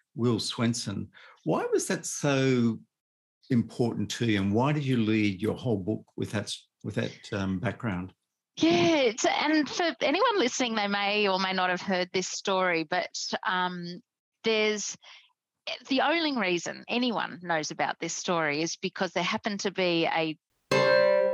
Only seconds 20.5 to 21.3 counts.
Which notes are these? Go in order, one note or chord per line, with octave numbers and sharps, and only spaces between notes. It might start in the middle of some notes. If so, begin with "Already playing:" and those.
G3 C5